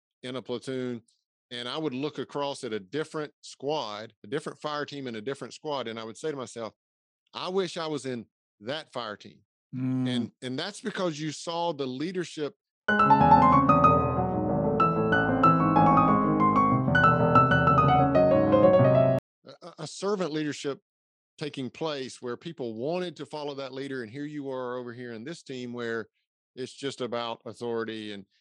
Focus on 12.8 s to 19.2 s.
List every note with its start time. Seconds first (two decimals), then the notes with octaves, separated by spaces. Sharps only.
12.88 G#3 F#6
12.99 E6
13.05 C#3
13.10 A5
13.20 E2 G#5
13.31 A5
13.37 C4
13.42 C6
13.52 C#3 C#6
13.68 E2 D#6
13.84 E1 D#6
14.00 E1
14.16 F#3
14.32 G#2
14.49 G#1
14.64 A3
14.80 E3 E6
14.96 A2
15.12 A1 F#6
15.28 C4
15.43 E3 E6
15.60 G#2 C#6
15.76 A1 G#5
15.86 C#6
15.92 C4
15.97 D#6
16.08 G#3 C#6
16.24 D#3
16.40 G#2 C6
16.55 C4 C#6
16.72 C3
16.88 E2
16.95 F#6
17.03 E1 E6
17.19 E1
17.35 C3 E6
17.51 E2 F#6
17.67 F#1 E6
17.78 D#6
17.83 F#1
17.88 F#5
17.99 C#4
18.15 F#3 D#5
18.31 G#2 C#5
18.47 G#2
18.52 C5
18.63 F#3 C#5
18.73 C#5
18.79 C3
18.84 D#5
18.95 E5